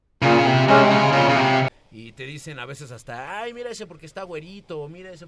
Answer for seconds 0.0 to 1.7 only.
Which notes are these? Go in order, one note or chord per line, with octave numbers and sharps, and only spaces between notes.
A#2 C#3
C3
C3 G#3 C#4
C#3
A#2 C#3
C#3
C3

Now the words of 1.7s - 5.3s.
y te dicen a veces hasta, ay, mira ese porque está güerito, o mira ese